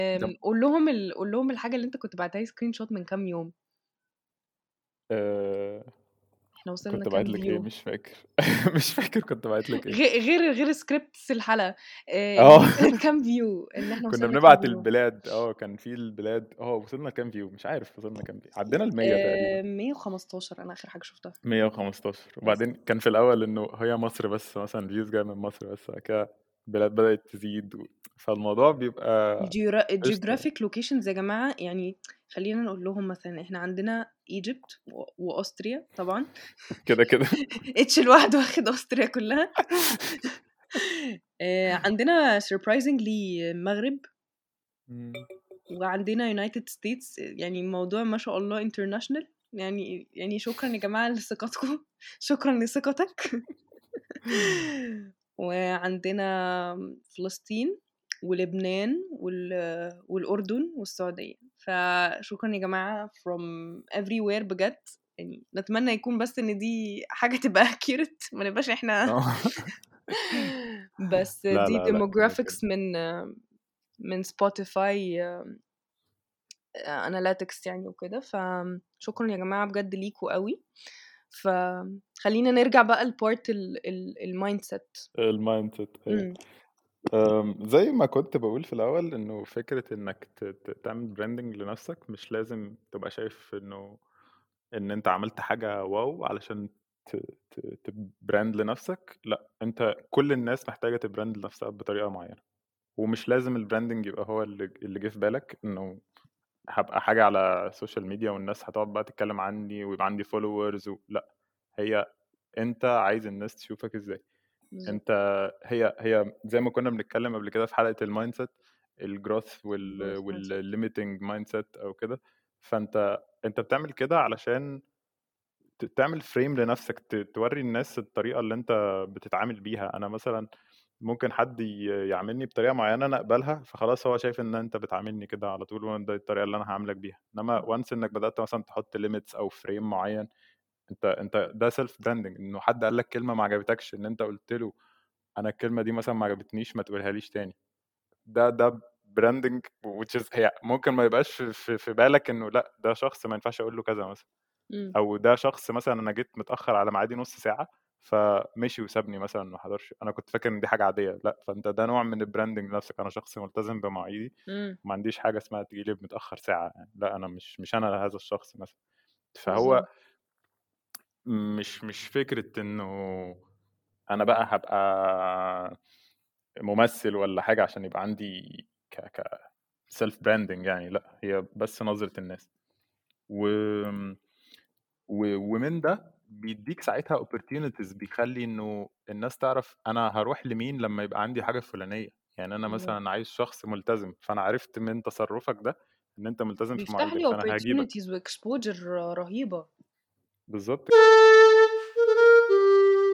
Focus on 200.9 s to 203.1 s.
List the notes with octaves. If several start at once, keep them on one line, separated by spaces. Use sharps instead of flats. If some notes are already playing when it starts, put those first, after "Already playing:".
A#4
A4
A#4
A4
A#4
G4